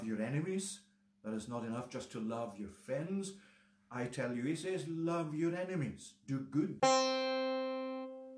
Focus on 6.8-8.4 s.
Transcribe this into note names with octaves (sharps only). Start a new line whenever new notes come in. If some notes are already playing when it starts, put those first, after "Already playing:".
C4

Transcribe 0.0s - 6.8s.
your enemies. That is not enough just to love your friends. I tell you, he says, love your enemies. Do good